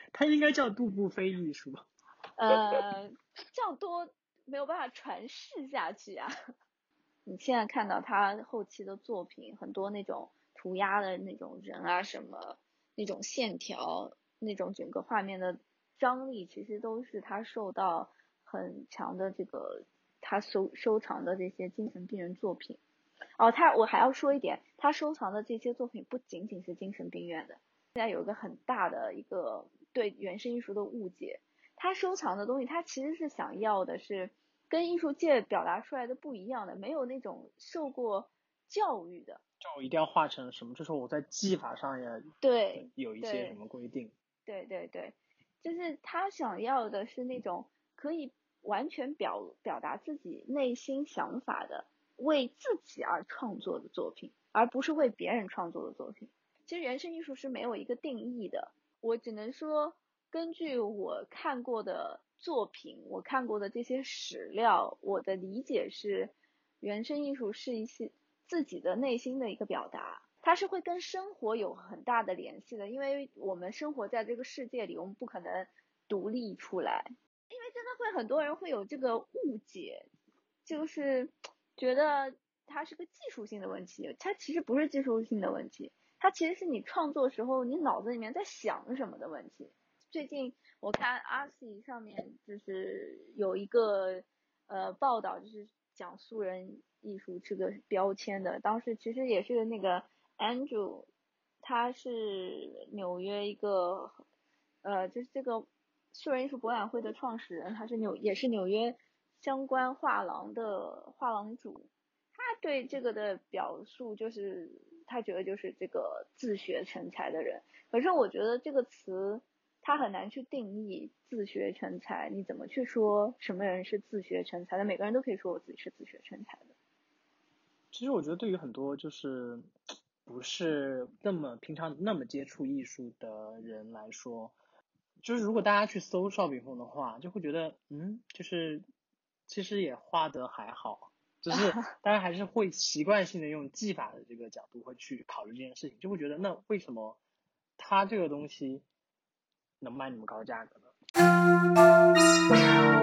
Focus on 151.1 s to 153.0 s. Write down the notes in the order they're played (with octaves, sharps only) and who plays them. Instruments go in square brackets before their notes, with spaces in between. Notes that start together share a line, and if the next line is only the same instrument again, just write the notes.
[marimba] F3 G5 [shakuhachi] F4
[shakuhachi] F4 [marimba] E5 A5 D6
[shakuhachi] E4 [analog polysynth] D#6 F6 A#6
[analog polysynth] D3 A3 A#4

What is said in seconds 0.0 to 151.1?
他应该叫杜布菲艺术。呃，这样多没有办法传世下去啊！你现在看到他后期的作品，很多那种涂鸦的那种人啊，什么那种线条，那种整个画面的张力，其实都是他受到很强的这个他收收藏的这些精神病人作品。哦，他我还要说一点，他收藏的这些作品不仅仅是精神病院的。现在有一个很大的一个对原生艺术的误解。他收藏的东西，他其实是想要的是跟艺术界表达出来的不一样的，没有那种受过教育的。就一定要画成什么？就是我在技法上也对有一些什么规定。对对对，就是他想要的是那种可以完全表表达自己内心想法的。为自己而创作的作品，而不是为别人创作的作品。其实原生艺术是没有一个定义的，我只能说根据我看过的作品，我看过的这些史料，我的理解是，原生艺术是一些自己的内心的一个表达，它是会跟生活有很大的联系的，因为我们生活在这个世界里，我们不可能独立出来，因为真的会很多人会有这个误解，就是觉得它是个技术性的问题，它其实不是技术性的问题。它其实是你创作时候你脑子里面在想什么的问题。最近我看 r c 上面就是有一个 呃报道，就是讲素人艺术这个标签的。当时其实也是那个 Andrew，他是纽约一个呃就是这个素人艺术博览会的创始人，他是纽也是纽约相关画廊的画廊主。他对这个的表述就是。他觉得就是这个自学成才的人，可是我觉得这个词他很难去定义自学成才。你怎么去说什么人是自学成才的？每个人都可以说我自己是自学成才的。其实我觉得对于很多就是不是那么平常那么接触艺术的人来说，就是如果大家去搜邵炳凤的话，就会觉得嗯，就是其实也画得还好。只是 大家还是会习惯性的用技法的这个角度会去考虑这件事情，就会觉得那为什么他这个东西能卖那么高价格呢？